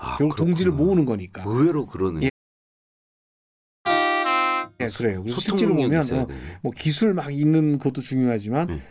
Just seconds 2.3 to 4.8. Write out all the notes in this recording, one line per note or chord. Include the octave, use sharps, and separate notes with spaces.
D#4 F4 G4
C4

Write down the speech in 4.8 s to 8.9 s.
예, 그래요. 그래서 실제로 보면 어. 뭐 기술 막 있는 것도 중요하지만 네.